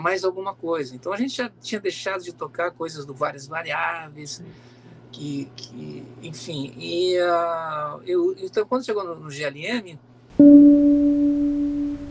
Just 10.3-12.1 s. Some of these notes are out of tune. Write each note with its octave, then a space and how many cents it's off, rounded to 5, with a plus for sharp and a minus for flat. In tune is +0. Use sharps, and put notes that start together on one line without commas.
D4 -30